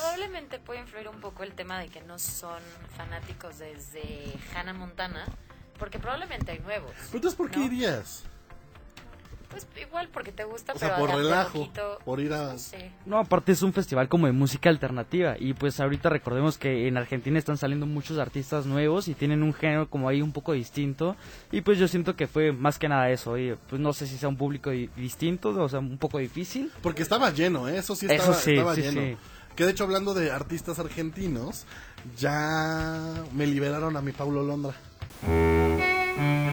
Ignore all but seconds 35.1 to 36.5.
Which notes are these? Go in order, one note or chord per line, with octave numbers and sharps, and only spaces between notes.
E2
F#4
D3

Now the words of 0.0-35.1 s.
Probablemente puede influir un poco el tema de que no son fanáticos desde Hannah Montana, porque probablemente hay nuevos. ¿Pero entonces por qué irías? Pues igual porque te gusta, o pero sea, por relajo, por ir a... No, aparte es un festival como de música alternativa y pues ahorita recordemos que en Argentina están saliendo muchos artistas nuevos y tienen un género como ahí un poco distinto y pues yo siento que fue más que nada eso, y pues no sé si sea un público distinto, o sea, un poco difícil. Porque estaba lleno, ¿eh? eso sí estaba, estaba lleno. Que de hecho hablando de artistas argentinos, ya me liberaron a mi Paulo Londra.